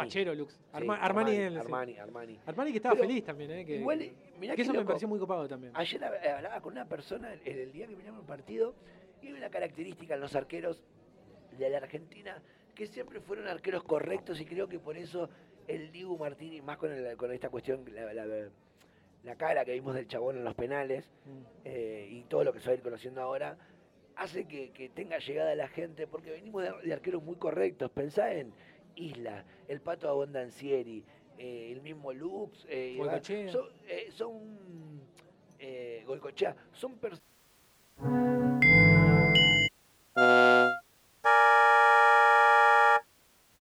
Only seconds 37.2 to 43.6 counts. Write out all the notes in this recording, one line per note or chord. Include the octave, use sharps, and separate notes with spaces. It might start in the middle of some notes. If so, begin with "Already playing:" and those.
C#3 B3
G#1 D3 E3 C7
F#7
B2 F5
A#4 D5 G#5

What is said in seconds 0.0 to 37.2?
Fachero Lux. Sí, Arma- Armani, en el-. Armani, Armani. Armani que estaba Pero feliz también, ¿eh? Que, igual, mirá que eso me pareció muy copado también. Ayer hab- hablaba con una persona en el día que miramos el partido y hay una característica en los arqueros de la Argentina que siempre fueron arqueros correctos y creo que por eso el Dibu Martínez, más con, el- con esta cuestión, la, la- la cara que vimos del chabón en los penales Mm. eh, y todo lo que se va a ir conociendo ahora, hace que, que tenga llegada la gente porque venimos de, de arqueros muy correctos. Pensá en Isla, el Pato Abondancieri, eh, el mismo Lux, eh, Goicoechea. son, eh, son eh, Goicoechea, son